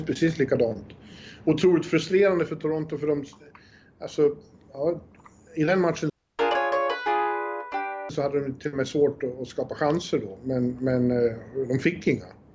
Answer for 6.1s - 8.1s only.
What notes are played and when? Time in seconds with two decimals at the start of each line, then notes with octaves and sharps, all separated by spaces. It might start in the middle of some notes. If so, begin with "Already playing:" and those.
6.39 D4 F4 G#4 A#4
6.51 D5
6.55 C#5
6.72 C#5
6.90 B4
7.06 D4 F4 G#4
7.72 D4 G4